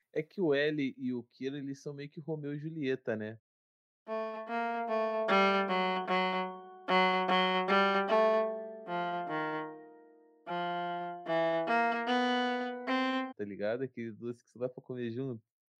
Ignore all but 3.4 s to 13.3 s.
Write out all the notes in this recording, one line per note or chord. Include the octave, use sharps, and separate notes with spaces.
A3
A#3
A3
G3
F#3
F#3
F#3
F#3
G3
A3
F3
D#3
F3
E3
A#3
B3
C4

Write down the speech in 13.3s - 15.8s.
Tá ligado? Aqueles dois que você vai pra comer junto.